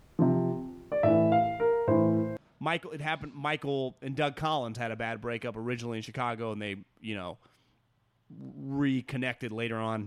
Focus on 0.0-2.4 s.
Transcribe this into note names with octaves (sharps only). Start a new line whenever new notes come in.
C3 F3
D5
A2 E3 E5
F5
A#4
A2 E3 C5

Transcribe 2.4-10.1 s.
Michael, it happened, Michael and Doug Collins had a bad breakup originally in Chicago, and they, you know, reconnected later on.